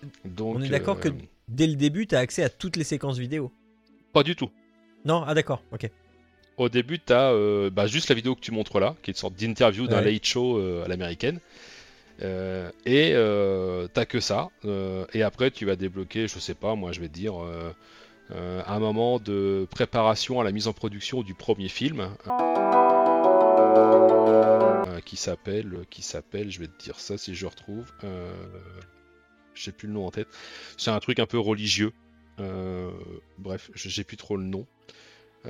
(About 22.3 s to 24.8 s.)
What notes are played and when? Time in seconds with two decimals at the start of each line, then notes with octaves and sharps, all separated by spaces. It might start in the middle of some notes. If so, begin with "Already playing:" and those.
Already playing: B3
22.39 E3
22.55 G3
22.72 B3
22.89 E3
23.06 E3
23.24 F#3
23.41 A3
23.57 A2
23.75 A2
23.92 F#3
24.09 A3
24.26 A2
24.42 A2
24.60 G3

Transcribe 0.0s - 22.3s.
Donc, on est d'accord euh, que dès le début, tu as accès à toutes les séquences vidéo. pas du tout. Non? Ah d'accord, ok. Au début, tu as bah, juste la vidéo que tu montres là, qui est une sorte d'interview d'un Ouais. late show à l'américaine. Euh, et euh, t'as que ça. Euh, et après, tu vas débloquer, je sais pas, moi je vais te dire, euh, un moment de préparation à la mise en production du premier film